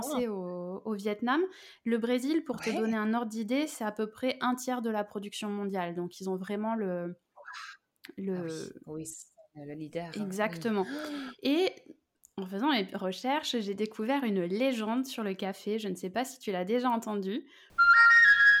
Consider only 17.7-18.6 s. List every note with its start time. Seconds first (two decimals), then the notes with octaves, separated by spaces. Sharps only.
17.78 F6
17.94 A#6
18.09 A#6
18.25 G#6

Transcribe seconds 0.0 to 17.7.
pensé au, au Vietnam. Le Brésil, pour te donner un ordre d'idée, c'est à peu près un tiers de la production mondiale. Donc ils ont vraiment le, le, Ah oui, oui, c'est le leader. hein, Exactement. Et en faisant mes recherches, j'ai découvert une légende sur le café. Je ne sais pas si tu l'as déjà entendu,